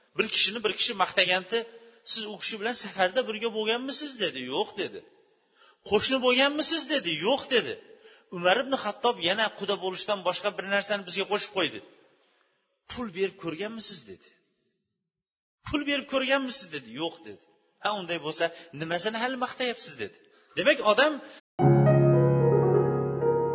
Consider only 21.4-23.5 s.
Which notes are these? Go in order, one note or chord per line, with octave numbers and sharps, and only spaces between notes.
C#2 C#3 F3 F#5
D#5
B4
A#4
G#4
F#4
G#4
A#4